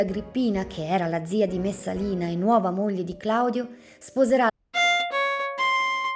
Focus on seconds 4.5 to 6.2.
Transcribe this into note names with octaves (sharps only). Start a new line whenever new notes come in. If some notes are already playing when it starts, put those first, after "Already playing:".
F5
C#5
C6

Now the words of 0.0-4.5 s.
Agrippina, che era la zia di Messalina e nuova moglie di Claudio, sposerà